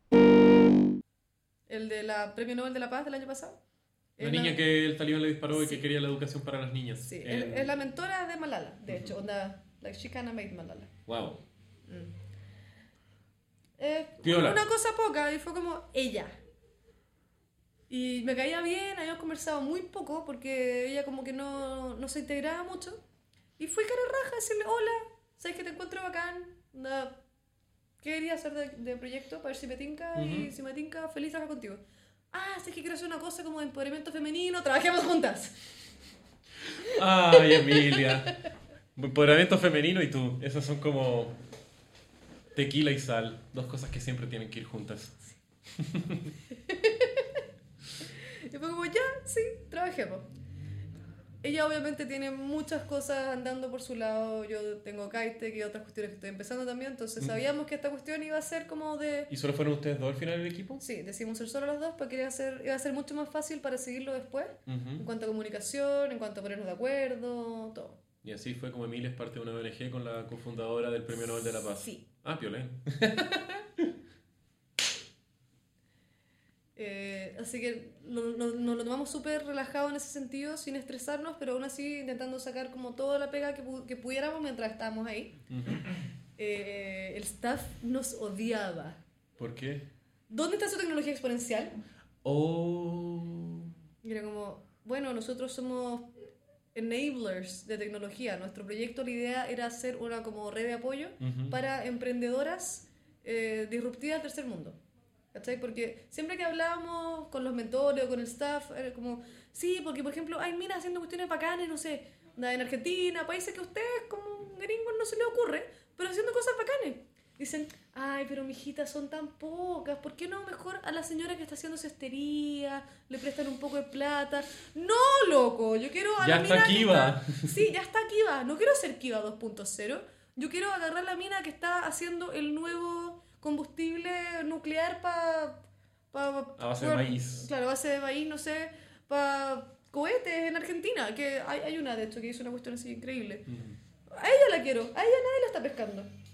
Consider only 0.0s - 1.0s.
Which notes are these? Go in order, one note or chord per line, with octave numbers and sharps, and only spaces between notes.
G1 A#4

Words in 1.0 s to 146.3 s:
el de la Premio Nobel de la Paz del año pasado. La Es niña que el talibán le disparó y Sí. que quería la educación para las niñas. Sí, En- es, es la mentora de Malala, de hecho, onda, like she kinda made Malala. Wow. Eh, Piola. una cosa poca y fue como ella. Y me caía bien, habíamos conversado muy poco porque ella como que no, no se integraba mucho. Y fui cara raja a decirle, hola, sabes que te encuentro bacán, ¿qué quería hacer de, de proyecto? Para ver si me tinca y Ujú. si me tinca, feliz trabajar contigo. Ah, sé que quiero hacer una cosa como de empoderamiento femenino, trabajemos juntas. Ay, Emilia. Empoderamiento femenino y tú. Esas son como tequila y sal. Dos cosas que siempre tienen que ir juntas. Y fue como, ya, sí, trabajemos. Ella obviamente tiene muchas cosas andando por su lado. Yo tengo Kaite y otras cuestiones que estoy empezando también. Entonces sabíamos que esta cuestión iba a ser como de. ¿Y solo fueron ustedes dos al final del equipo? Sí, decidimos ser solo los dos porque iba a ser, iba a ser mucho más fácil para seguirlo después. En Ujú. cuanto a comunicación, en cuanto a ponernos de acuerdo, todo. Y así fue como Emilia es parte de una ONG con la cofundadora del Premio Nobel de la Paz. Sí. Ah, Piolén. Eh, así que nos lo tomamos súper relajado en ese sentido, sin estresarnos, pero aún así intentando sacar como toda la pega que, pu- que pudiéramos mientras estábamos ahí. Ujú. Eh, el staff nos odiaba. ¿Por qué? ¿Dónde está su tecnología exponencial? Oh. Y era como, bueno, nosotros somos enablers de tecnología. Nuestro proyecto, la idea era hacer una como red de apoyo Ujú. para emprendedoras eh, disruptivas del tercer mundo. ¿Cachai? Porque siempre que hablábamos con los mentores o con el staff, era como, sí, porque por ejemplo hay minas haciendo cuestiones bacanas, no sé, en Argentina, países que a ustedes como gringos no se les ocurre, pero haciendo cosas bacanes. Dicen, ay, pero mijitas son tan pocas, ¿por qué no mejor a la señora que está haciendo cestería le prestan un poco de plata? No, loco, yo quiero a Ya la está mina Kiva. está- Sí, ya está Kiva. No quiero ser Kiva 2.0. Yo quiero agarrar la mina que está haciendo el nuevo combustible nuclear para... Pa, A base de maíz. Claro, a base de maíz, no sé, para cohetes en Argentina. Que hay, hay una, de hecho, que hizo una cuestión así increíble. A ella la quiero, a ella nadie la está pescando.